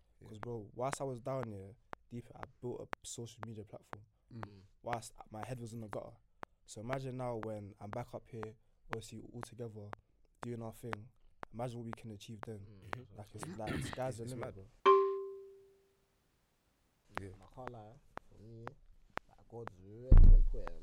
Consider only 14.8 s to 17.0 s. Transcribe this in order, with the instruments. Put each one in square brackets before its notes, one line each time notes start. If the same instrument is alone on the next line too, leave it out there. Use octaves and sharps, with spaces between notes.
[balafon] G4 C6